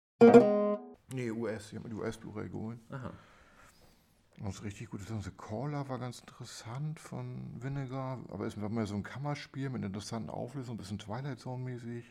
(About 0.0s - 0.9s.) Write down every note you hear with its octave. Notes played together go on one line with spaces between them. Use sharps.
A#3
G#2
A#3
G#3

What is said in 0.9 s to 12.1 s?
Nee, US. Ich habe mir die US-Blu-ray geholt. Aha. Das ist richtig gut. The Caller war ganz interessant von Vinegar. Aber es war mehr so ein Kammerspiel mit einer interessanten Auflösung, ein bisschen Twilight Zone-mäßig.